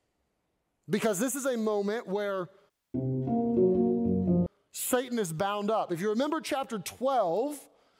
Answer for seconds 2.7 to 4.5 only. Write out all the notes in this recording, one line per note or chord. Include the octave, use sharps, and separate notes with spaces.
C3
A#3
F#3
A#3
F#2
F3